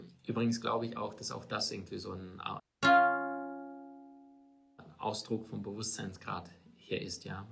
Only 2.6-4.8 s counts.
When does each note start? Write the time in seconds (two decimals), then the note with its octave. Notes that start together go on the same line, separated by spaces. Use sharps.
2.83 C#4 F4